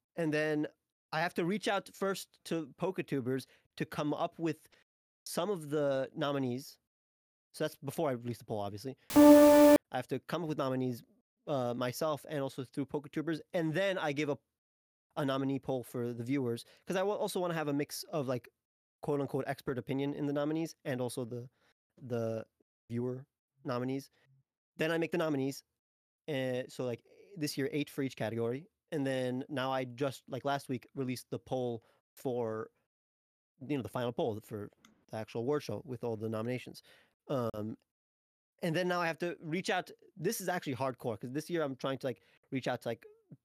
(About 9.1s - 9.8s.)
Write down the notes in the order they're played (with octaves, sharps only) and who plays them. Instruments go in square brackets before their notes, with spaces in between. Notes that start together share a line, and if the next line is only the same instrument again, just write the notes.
[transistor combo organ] D4